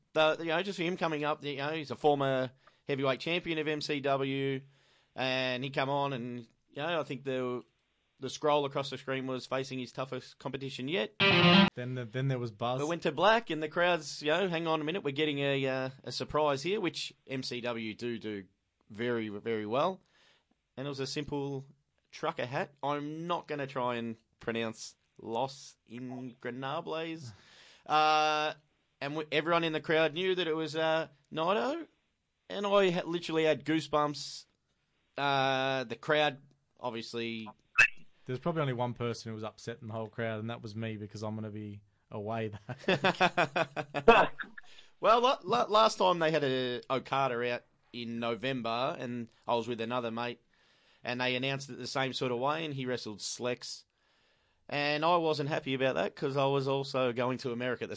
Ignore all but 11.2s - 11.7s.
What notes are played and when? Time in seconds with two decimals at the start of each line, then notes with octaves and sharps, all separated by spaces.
11.21 G3
11.32 F3
11.43 F3
11.53 G3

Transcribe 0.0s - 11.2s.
The you know just for him coming up. You know he's a former heavyweight champion of MCW, and he come on and you know I think the the scroll across the screen was facing his toughest competition yet.